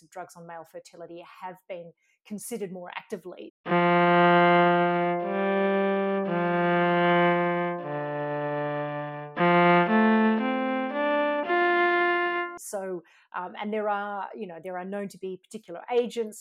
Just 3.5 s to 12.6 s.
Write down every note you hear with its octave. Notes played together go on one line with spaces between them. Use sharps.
F3
G3
F3
D3
F3
A3
C4
D4
F4